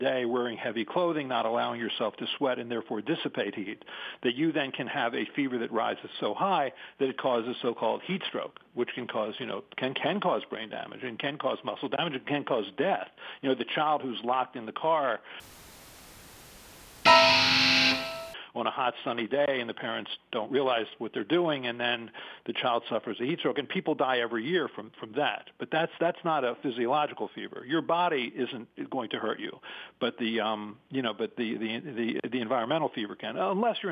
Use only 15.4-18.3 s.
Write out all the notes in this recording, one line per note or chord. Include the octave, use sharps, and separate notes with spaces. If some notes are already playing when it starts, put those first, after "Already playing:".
C4 G#4 E5 A#5 B5